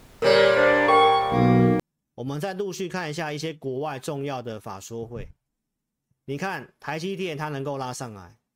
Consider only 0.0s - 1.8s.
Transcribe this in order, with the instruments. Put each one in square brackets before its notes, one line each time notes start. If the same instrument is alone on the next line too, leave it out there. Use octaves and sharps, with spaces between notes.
[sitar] A#2 G3 [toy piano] A#4 C#5 D5
[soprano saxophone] D4 [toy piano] C5
[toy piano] A#4 G5 [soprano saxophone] C#6
[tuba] B1 [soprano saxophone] A#3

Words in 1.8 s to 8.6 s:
我们再陆续看一下一些国外重要的法说会，你看台积电它能够拉上来，